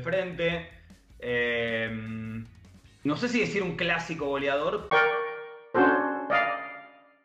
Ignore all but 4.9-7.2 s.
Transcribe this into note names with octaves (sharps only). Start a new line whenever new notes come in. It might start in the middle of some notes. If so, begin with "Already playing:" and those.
A#4 D5 G5 C#6
C#4 D4 F#4 A4 C5
D5 D#5 F5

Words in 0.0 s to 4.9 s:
frente. No sé si decir un clásico goleador,